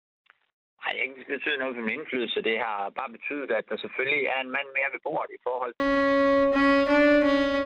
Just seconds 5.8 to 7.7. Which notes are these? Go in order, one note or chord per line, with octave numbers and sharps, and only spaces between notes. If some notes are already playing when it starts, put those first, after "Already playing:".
Already playing: C#4
C#4
D4
C#4